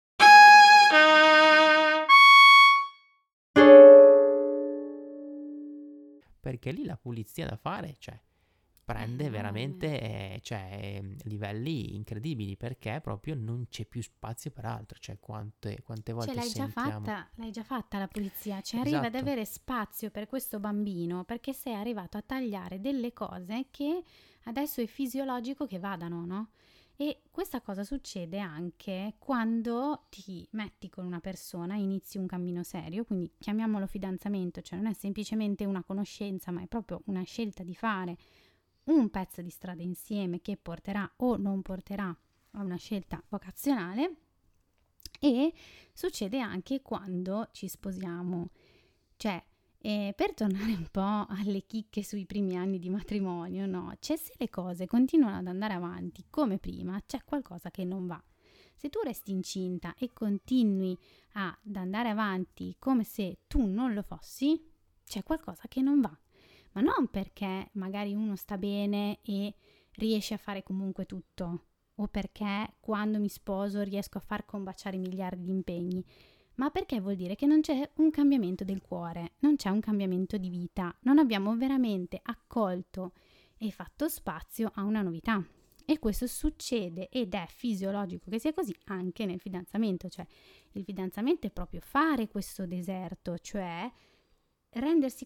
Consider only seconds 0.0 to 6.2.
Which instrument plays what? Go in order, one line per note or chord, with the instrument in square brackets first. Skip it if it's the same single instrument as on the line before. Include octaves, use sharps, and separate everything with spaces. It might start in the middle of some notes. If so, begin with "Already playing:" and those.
[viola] G#5
D#4
[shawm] C#6
[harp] D4 G#4 A4 C#5